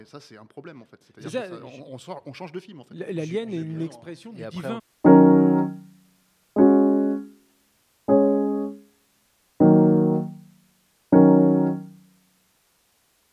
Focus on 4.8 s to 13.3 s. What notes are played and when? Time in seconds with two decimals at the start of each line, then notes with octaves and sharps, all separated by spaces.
5.04 D#3 F#3 C#4 A#4
6.56 G#3 C#4 F#4
8.08 G#3 C#4 G#4 C#5
9.60 D#3 F#3 A#3
11.12 D#3 F#3 C#4 A#4